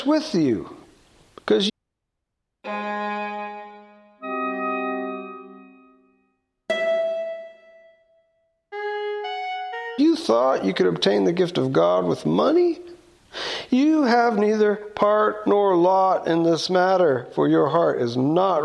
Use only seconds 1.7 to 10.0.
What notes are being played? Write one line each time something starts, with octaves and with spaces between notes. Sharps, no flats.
G#3
G3 C4 F#4 G4 D#5 D#6
E5
G#4
F#5
A#4